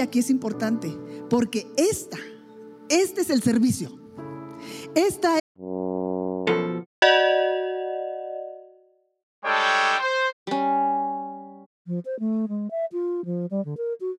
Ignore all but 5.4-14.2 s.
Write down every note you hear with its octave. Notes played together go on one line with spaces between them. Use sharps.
F#2
B2 F3 A4
F#4 D5 D#5 F#5
G3 G#3 D4 A4 C#5 G5
C5
G3 C#4
F3
C5
A3
G#3
E5
F4
F3
G3
D3
A#4
F#4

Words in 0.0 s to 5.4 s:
aquí es importante. Porque esta este es el servicio. Esta